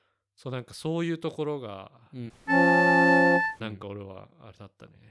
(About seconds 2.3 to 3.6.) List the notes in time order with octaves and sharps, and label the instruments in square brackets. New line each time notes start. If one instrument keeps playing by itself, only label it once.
[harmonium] F3 C#4 [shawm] A5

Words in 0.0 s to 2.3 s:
そうなんかそういうところがうん。